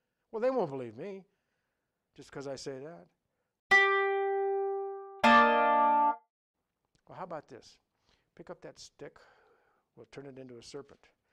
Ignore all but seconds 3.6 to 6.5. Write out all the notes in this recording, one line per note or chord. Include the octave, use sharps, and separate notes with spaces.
G4
A#3 D4 D#5 A5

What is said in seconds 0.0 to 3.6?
Well, they won't believe me just because I say that.